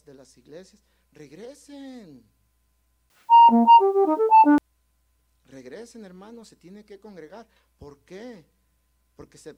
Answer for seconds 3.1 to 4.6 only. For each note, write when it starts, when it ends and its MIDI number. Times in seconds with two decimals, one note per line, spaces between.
3.29 3.47 82
3.50 3.65 58
3.66 3.75 82
3.79 3.92 67
3.93 4.03 67
4.06 4.16 63
4.17 4.28 69
4.30 4.41 81
4.45 4.55 62